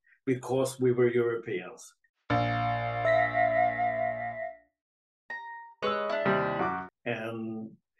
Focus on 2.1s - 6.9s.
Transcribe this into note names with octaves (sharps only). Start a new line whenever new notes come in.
A#1 F5
E5 A#6 B6
A#5
G#3 B4 C#5 D#5 E6
D4 E4
D#2 C3 G3
F#2 F#4 D6